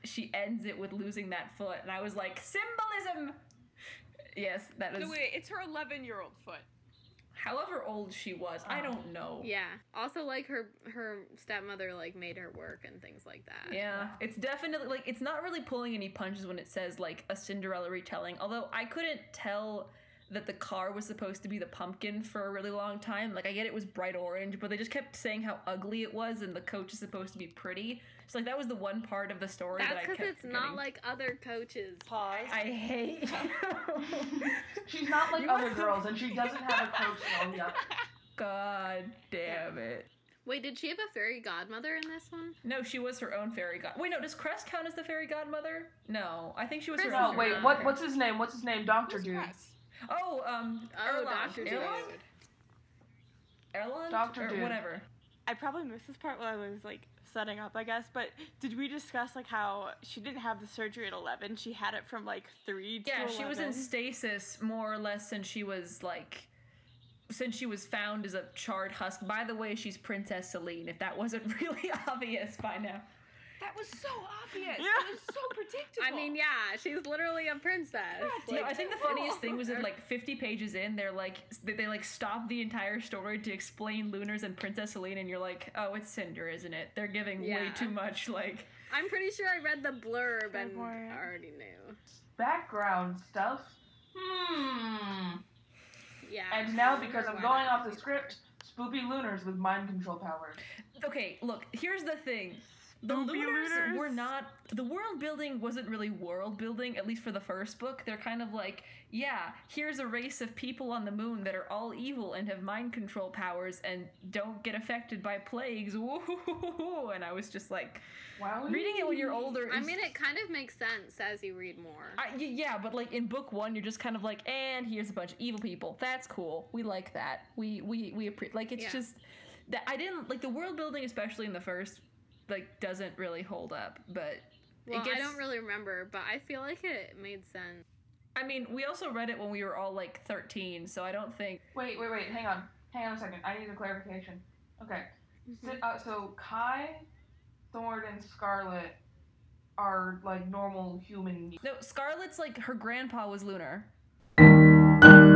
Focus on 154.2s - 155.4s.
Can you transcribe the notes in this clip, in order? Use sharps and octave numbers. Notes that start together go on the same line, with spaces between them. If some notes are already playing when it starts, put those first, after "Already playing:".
D#2 D#3 G3 B6
D#2 D#3 G3 F#6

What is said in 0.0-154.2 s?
she ends it with losing that foot, and I was like symbolism. Yes, that is. no, wait, it's her 11 year old foot. However old she was, I Oh. don't know. Yeah. Also, like her her stepmother like made her work and things like that. Yeah, it's definitely like it's not really pulling any punches when it says like a Cinderella retelling. Although I couldn't tell that the car was supposed to be the pumpkin for a really long time. Like I get it was bright orange, but they just kept saying how ugly it was, and the coach is supposed to be pretty. So like that was the one part of the story that That's I because kept it's not like other coaches. Pause. I hate. you. She's not like other girls, and she doesn't have a coach on the. God damn it. Wait, did she have a fairy godmother in this one? No, she was her own fairy god. Wait, no, does Crest count as the fairy godmother? No, I think she was Crest her own. No, wait. fairy What godmother. what's his name? What's his name? Doctor Who's dude. Cress? Oh, um, Oh, Erland. Doctor Erland? Dude. Erland? Dr. Or Dude. whatever. I probably missed this part while I was like setting up, I guess. But did we discuss like how she didn't have the surgery at eleven? She had it from like three. Yeah, to she was in stasis more or less since she was like since she was found as a charred husk. By the way, she's Princess Selene, if that wasn't really obvious by now. That was so obvious. Yeah. It was so predictable. I mean, yeah, she's literally a princess. no, I think the funniest thing was that like 50 pages in, they're like they, they like stop the entire story to explain Lunars and Princess Selene, and you're like, oh, it's Cinder, isn't it? They're giving way too much like. I'm pretty sure I read the blurb and Flamboyant. already knew. Background stuff. Hmm. Yeah. And now, because I'm going off the script, spoopy lunars with mind control powers. Okay, look, here's the thing. The Spoopy Lunars Lunars? were not. The world building wasn't really world building, at least for the first book. They're kind of like, yeah, here's a race of people on the moon that are all evil and have mind control powers and don't get affected by plagues. Woo! And I was just like, Wow. reading it when you're older. I mean, it kind of makes sense as you read more. I, y- yeah, but like in book one, you're just kind of like, and here's a bunch of evil people. That's cool. We like that. We we we appreciate. Like it's Yeah. just that I didn't like the world building, especially in the first, like doesn't really hold up. But well, it gets. I don't really remember, but I feel like it made sense. I mean, we also read it when we were all like 13, so I don't think. Wait, wait, wait. Hang on. Hang on a second. I need a clarification. Okay. Mm-hmm. So, uh, so Kai, Thorn, and Scarlet are like normal human. No, Scarlet's like her grandpa was Lunar.